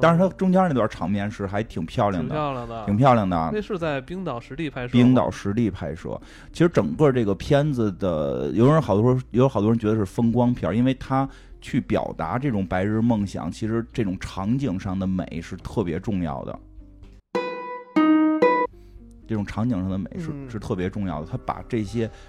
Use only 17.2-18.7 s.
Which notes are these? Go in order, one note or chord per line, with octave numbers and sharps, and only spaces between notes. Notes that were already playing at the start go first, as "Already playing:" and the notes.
B4
D#4
B4